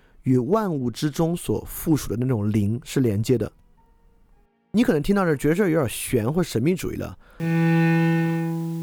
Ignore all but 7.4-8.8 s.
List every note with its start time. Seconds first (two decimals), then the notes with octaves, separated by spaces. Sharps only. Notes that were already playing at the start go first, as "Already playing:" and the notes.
Already playing: E3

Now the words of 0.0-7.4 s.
与万物之中所附属的那种灵是连接的。你可能听到这觉得这有点玄或神秘主义了，